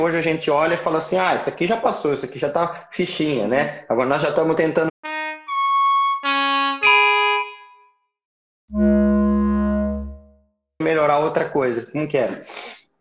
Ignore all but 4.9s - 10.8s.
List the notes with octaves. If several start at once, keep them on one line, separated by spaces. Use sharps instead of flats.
D#4
C#6
C#4
G#4 B5 D7 D#7
C#2 G#3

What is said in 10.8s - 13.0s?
melhorar outra coisa. Como que é?